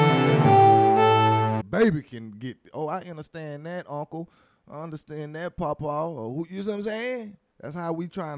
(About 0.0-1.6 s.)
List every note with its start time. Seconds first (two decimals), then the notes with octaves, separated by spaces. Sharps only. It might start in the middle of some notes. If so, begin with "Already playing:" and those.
Already playing: D3 E3 A4
0.09 C3
0.27 A#2
0.38 A#2
0.44 A2 G4
0.97 A4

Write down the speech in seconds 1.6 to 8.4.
baby can get. Oh, I understand that, Uncle. I understand that, Papa. Or you see what I'm saying? That's how we trying